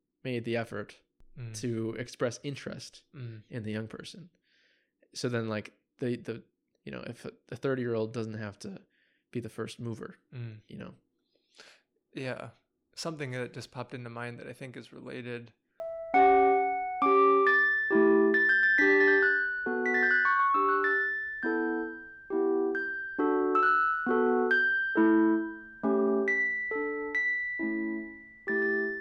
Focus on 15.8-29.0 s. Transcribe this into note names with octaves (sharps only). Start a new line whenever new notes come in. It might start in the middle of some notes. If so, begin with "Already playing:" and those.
Already playing: E5
C#4 G4 F#5
C#4 G4 D6
A6
A3 E4 G4
A6
G6
A6
D4 G4 B6
A6
G6
F#6
B3 F#4 A4
B6
A6
G6
F#6
C#6
C#6
D4 G4 E6
F#6
A6
B3 E4 A4 G6
B3 E4 G4
G6
D4 F#4 A4
E6
F#6
B3 F#4 A4
G6
A3 E4 A4
A3 C#4 G4
B6
D4 A4
B6
A3 C#4 E4
A3 E4 G4 A6
A6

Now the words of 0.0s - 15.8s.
made the effort Mm, to express interest mm, in the young person. So then like the the you know, if the 30 year old doesn't have to be the first mover, mm. you know. Yeah. Something that just popped into mind that I think is related.